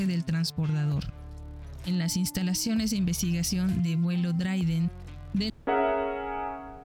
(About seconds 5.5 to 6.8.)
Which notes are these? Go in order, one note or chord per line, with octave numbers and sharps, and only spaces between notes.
C#4 G#4 A#4 E5 F#5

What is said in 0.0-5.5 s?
del transbordador en las instalaciones de investigación de vuelo Dryden de